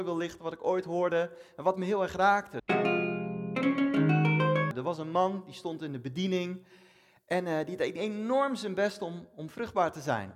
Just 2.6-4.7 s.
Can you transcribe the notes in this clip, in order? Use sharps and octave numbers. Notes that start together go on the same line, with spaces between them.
C3 F3 G#3 F#4
F4
C4
C#4
C#4
D#3 G#3 C#4
F#4
A#4
C5
C#5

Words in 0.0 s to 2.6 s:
wil lichten, wat ik ooit hoorde. En wat me heel erg raakte.